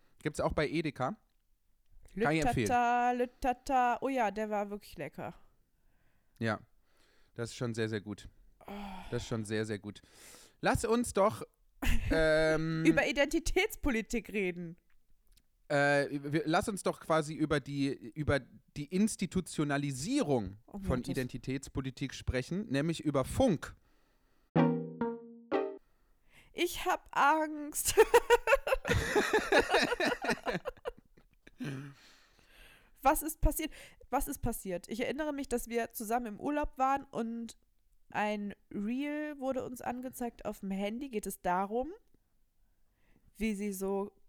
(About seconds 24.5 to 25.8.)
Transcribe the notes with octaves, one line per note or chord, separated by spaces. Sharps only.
E3 B3 C#4 G4 A#4
A#3
C#4 D#4 G4 A4 D#5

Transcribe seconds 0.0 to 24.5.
Gibt es auch bei Edeka. Kann ich empfehlen. Lütata, Lütata. Oh ja, der war wirklich lecker. Ja. Das ist schon sehr, sehr gut. Das ist schon sehr, sehr gut. Lass uns doch ähm, Über Identitätspolitik reden. Äh, wir, lass uns doch quasi über die, über die Institutionalisierung Oh von. Identitätspolitik sprechen, nämlich über Funk.